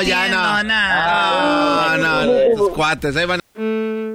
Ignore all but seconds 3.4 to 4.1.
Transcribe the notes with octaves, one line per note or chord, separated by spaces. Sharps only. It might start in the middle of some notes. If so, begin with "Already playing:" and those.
A3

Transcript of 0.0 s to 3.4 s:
ya entiendo, no. no. Ah, no, tus cuates, ahí van